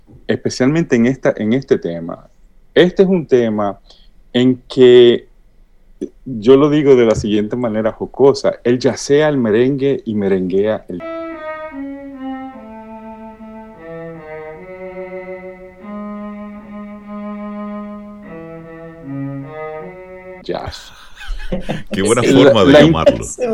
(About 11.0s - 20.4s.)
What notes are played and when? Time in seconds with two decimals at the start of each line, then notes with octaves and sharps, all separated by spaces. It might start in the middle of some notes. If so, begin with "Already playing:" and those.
Already playing: E4
11.35 D#4
11.75 C#4
12.15 C4
12.56 A3
13.37 A3
13.78 E3
14.18 D#3
14.59 F#3
15.80 G#3
16.61 G#3
17.02 G#3
18.23 E3
18.64 E3
19.04 C#3
19.44 D#3
19.84 F#3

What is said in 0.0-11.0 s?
especialmente en, esta, en este tema, este es un tema en que yo lo digo de la siguiente manera jocosa, él jazzea el merengue y merenguea el